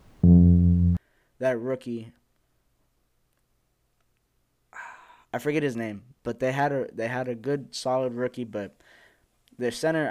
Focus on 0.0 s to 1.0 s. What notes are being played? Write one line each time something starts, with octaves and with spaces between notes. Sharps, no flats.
F2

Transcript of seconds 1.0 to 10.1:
that rookie. I forget his name, but they had a they had a good solid rookie, but their center.